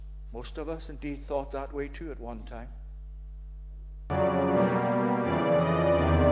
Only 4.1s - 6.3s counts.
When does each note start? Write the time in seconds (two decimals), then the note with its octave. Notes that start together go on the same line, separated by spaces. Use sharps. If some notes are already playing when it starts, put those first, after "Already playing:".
Already playing: F2 C#3 F#3 D5
4.51 B2 G3 A#3
5.23 F2 C#3 E3 D5
5.59 D#5
5.94 E2 C3 D#3 D5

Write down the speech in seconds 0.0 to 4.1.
most of us indeed thought that way too at one time.